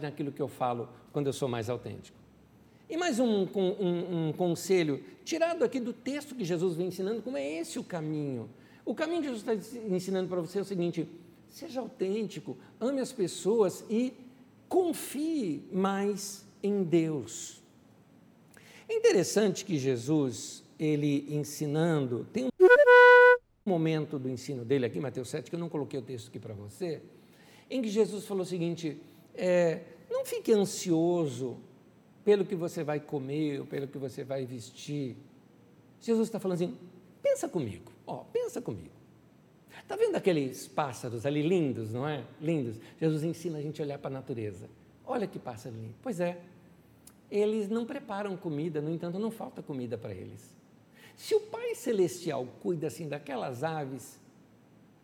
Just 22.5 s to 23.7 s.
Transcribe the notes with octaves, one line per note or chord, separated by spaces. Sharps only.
F#4
B4
D5
B4